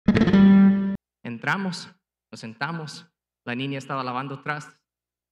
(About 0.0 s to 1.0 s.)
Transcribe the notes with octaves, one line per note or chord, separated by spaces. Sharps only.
G#3
G2
A3
F3
G3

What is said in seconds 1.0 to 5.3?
Entramos, nos sentamos, la niña estaba lavando trastes,